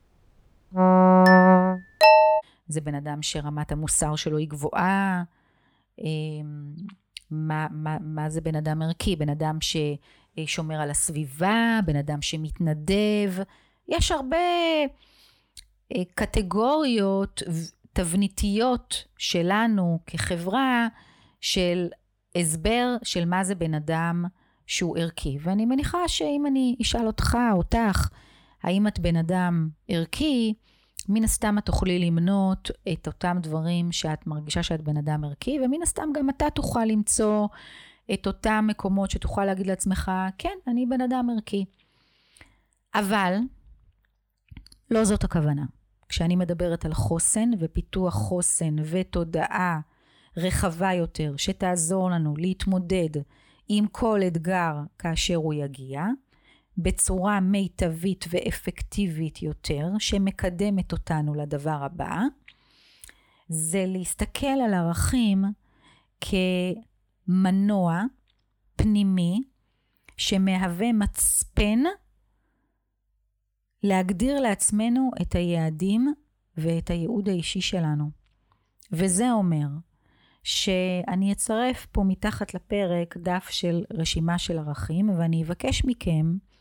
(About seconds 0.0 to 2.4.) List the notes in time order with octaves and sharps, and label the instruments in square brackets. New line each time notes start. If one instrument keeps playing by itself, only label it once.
[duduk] F#3
[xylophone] A6
D#5 A5